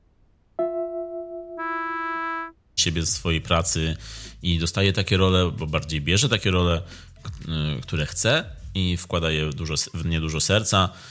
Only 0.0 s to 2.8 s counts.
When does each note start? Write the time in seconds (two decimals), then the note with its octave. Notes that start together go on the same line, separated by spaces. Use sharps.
0.59 F4 E5
1.59 E4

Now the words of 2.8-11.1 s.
siebie, z swojej pracy i dostaje takie role, bo bardziej bierze takie role, które chce i wkłada je dużo, w nie dużo serca